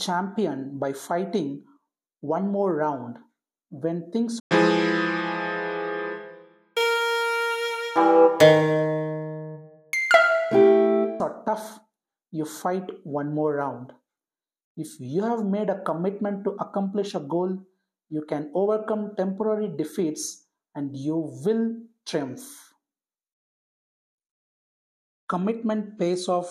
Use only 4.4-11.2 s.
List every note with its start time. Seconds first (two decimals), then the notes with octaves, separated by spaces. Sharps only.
4.51 E3 F3 G#3 E4 G#4
6.77 A#4
7.96 E3 G3
8.40 D#3
9.93 C7
10.11 E5 F6
10.51 A3 E4 G4